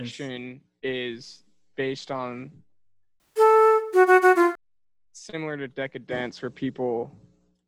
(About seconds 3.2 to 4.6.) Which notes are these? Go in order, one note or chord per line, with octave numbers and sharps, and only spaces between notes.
A4
F#4
F#4
F#4
F4